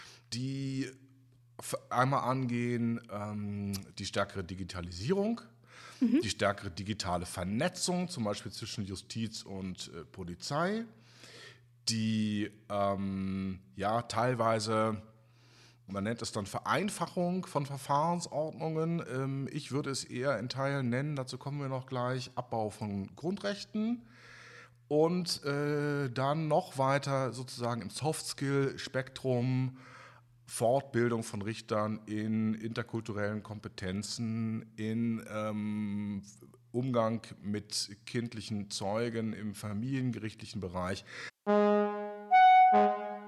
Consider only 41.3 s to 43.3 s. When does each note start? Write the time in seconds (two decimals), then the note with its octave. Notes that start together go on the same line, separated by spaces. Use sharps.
41.47 G#3
42.32 F#5
42.73 G#3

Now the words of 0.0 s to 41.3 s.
die einmal angehen ähm, die stärkere Digitalisierung, mhm. die stärkere digitale Vernetzung, zum Beispiel zwischen Justiz und äh, Polizei, die ähm, ja teilweise man nennt es dann Vereinfachung von Verfahrensordnungen. Ähm, ich würde es eher in Teilen nennen, dazu kommen wir noch gleich, Abbau von Grundrechten. Und äh, dann noch weiter sozusagen im Soft-Skill-Spektrum Fortbildung von Richtern in interkulturellen Kompetenzen, in ähm, Umgang mit kindlichen Zeugen im familiengerichtlichen Bereich.